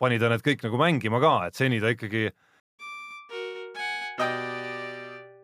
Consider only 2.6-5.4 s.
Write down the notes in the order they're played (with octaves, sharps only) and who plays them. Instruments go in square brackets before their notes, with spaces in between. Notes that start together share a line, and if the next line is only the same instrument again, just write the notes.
[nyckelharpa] D6
F#4 A#4
F#5 G#5
[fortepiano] B2 D#5 G5 [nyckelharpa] G4 D5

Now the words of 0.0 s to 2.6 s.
pani ta need kõik nagu mängima ka, et seni ta ikkagi